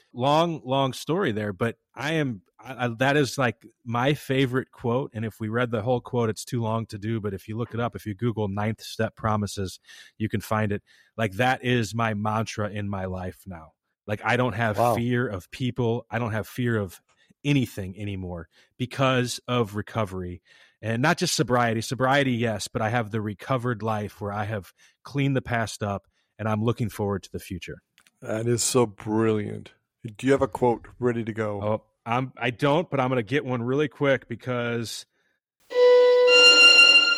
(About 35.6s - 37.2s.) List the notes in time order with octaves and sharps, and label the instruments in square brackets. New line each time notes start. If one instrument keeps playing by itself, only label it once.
[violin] B4
F6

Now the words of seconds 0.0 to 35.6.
Long, long story there, but I am, I, I, that is like my favorite quote. And if we read the whole quote, it's too long to do. But if you look it up, if you Google ninth step promises, you can find it. Like that is my mantra in my life now. Like I don't have Wow. fear of people. I don't have fear of anything anymore because of recovery and not just sobriety. Sobriety, yes, but I have the recovered life where I have cleaned the past up and I'm looking forward to the future. That is so brilliant. Do you have a quote ready to go? Oh, I'm I don't, but I'm going to get one really quick because